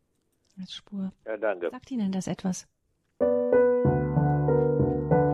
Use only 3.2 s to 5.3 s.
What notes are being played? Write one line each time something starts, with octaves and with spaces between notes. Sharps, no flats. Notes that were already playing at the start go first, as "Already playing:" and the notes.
B3 D5
B3 B4
D2
D3
B3 A#4
D2
D3 B4